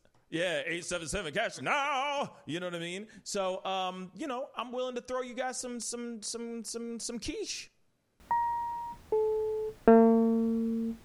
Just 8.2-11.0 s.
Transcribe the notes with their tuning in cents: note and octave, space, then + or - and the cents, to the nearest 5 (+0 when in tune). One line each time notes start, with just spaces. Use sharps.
A#5 +20
A4 -25
A#3 -45